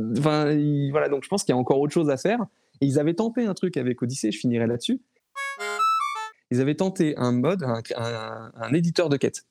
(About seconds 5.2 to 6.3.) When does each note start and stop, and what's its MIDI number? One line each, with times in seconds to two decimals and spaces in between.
5.36 5.52 73
5.59 5.75 56
5.59 5.75 77
5.79 5.99 88
6.00 6.13 85
6.00 6.13 86
6.15 6.25 69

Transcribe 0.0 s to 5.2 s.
Enfin, ils- voilà. Donc, je pense qu'il y a encore autre chose à faire. Et ils avaient tenté un truc avec Odyssey, je finirai là-dessus.